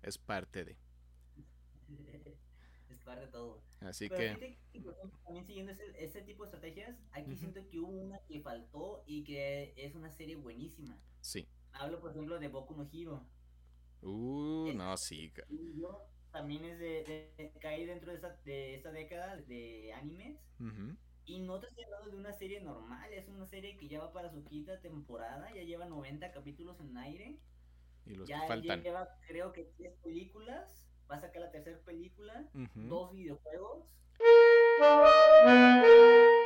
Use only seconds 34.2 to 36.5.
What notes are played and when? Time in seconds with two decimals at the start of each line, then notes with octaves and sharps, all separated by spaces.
34.22 A#4
34.80 D4
35.01 D#5
35.42 B3
35.83 A#4